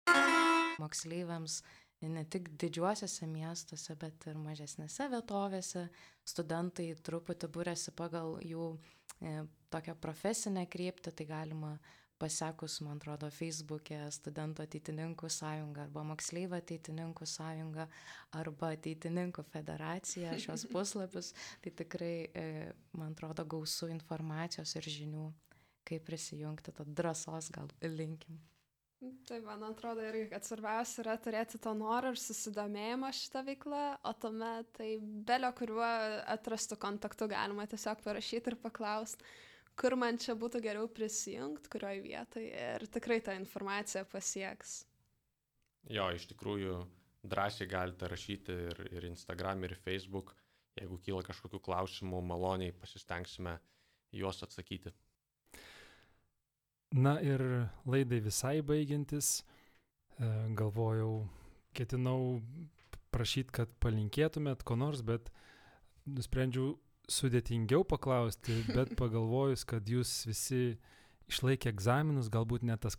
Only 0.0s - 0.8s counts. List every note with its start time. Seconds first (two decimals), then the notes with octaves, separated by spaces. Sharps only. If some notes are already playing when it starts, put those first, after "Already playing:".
0.07 F4
0.14 C#4
0.21 F4
0.28 E4